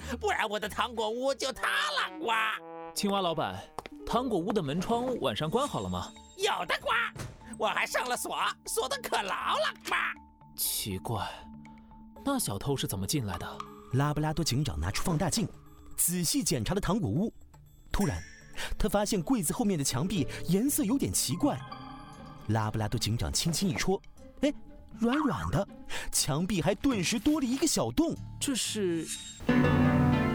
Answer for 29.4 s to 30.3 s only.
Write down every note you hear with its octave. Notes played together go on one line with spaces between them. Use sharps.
D3 F#3 B3
F2 B3
D3 F#3
B2
A3 F4